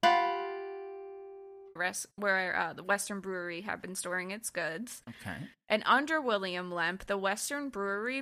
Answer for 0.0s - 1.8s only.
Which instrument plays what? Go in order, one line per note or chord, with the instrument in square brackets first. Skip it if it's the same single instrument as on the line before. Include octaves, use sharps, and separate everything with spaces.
[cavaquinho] F4 G4 F#5 B5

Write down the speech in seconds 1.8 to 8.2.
res- where uh, the Western Brewery had been storing its goods. Okay. And under William Lemp, the Western Brewery